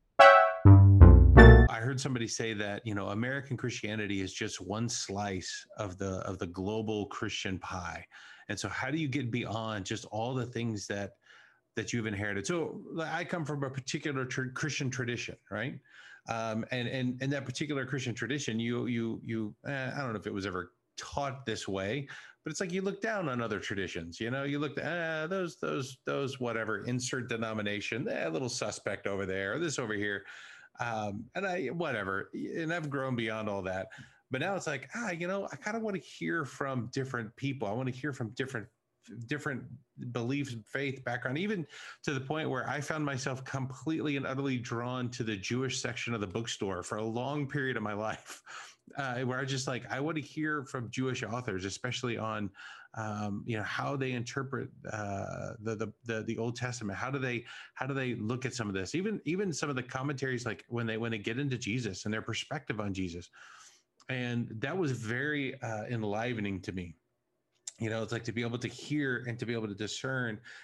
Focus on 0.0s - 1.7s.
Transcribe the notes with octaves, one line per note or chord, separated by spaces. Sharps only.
C#5 E5 F#5 G5
G2
B1 F2
B1 A#2 A3 A#3 F#4 A6